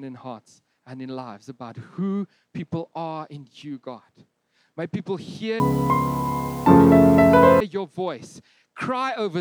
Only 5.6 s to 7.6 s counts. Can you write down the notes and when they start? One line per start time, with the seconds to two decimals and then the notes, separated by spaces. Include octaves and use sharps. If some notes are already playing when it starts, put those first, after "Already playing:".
Already playing: C#2 C#3 F3 G#3 B3 B5
5.90 C6
6.66 F#2 C#3 F3 A3 A5
6.92 E5
7.18 E5
7.33 B4
7.43 C5